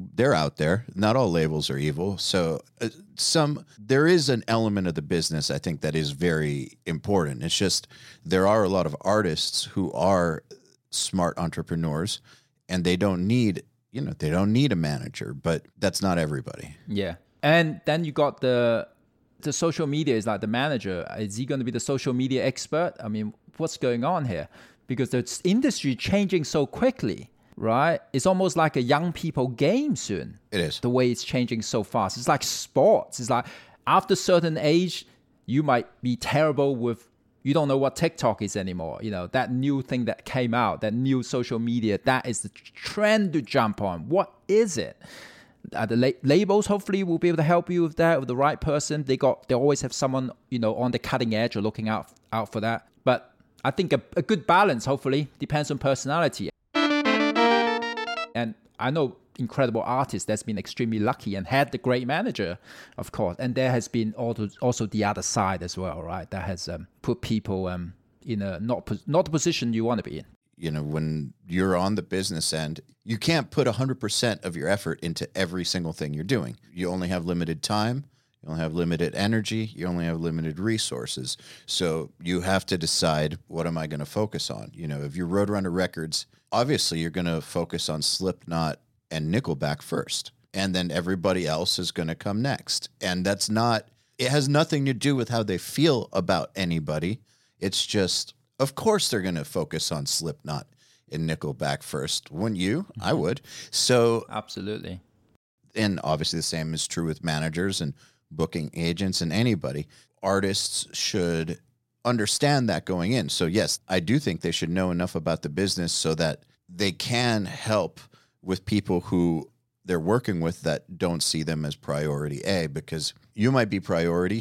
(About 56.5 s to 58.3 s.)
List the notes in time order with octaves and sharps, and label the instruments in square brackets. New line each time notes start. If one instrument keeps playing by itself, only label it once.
[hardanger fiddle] D4 [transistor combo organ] E4
[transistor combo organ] D4
[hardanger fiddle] A3 [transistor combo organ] C4
[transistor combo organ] D4
[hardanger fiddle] A#3 [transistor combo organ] E4
[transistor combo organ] G4
A4
A#4
A4
F5
E5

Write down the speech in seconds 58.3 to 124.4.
And I know incredible artist that's been extremely lucky and had the great manager, of course. And there has been also also the other side as well, right? That has um, put people um, in a not not the position you want to be in. you know when you're on the business end you can't put 100% of your effort into every single thing you're doing you only have limited time you only have limited energy you only have limited resources so you have to decide what am i going to focus on you know if you're roadrunner records obviously you're going to focus on slipknot and nickelback first and then everybody else is going to come next and that's not it has nothing to do with how they feel about anybody it's just of course they're going to focus on Slipknot and Nickelback first. Wouldn't you? I mm-hmm. would. So, Absolutely. and obviously the same is true with managers and booking agents and anybody. Artists should understand that going in. So, yes, I do think they should know enough about the business so that they can help with people who they're working with that don't see them as priority A because you might be priority